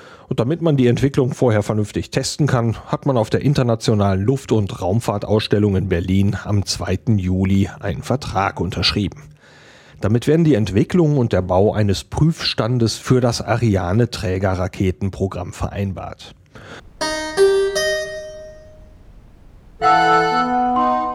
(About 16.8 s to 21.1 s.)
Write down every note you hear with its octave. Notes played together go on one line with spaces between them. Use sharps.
D#4
G4
D#5
E3 A4 F5 F#5 E6 F#6
B3
D#4 C6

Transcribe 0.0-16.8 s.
Und damit man die Entwicklung vorher vernünftig testen kann, hat man auf der Internationalen Luft- und Raumfahrtausstellung in Berlin am 2. Juli einen Vertrag unterschrieben. Damit werden die Entwicklung und der Bau eines Prüfstandes für das Ariane-Träger-Raketenprogramm vereinbart.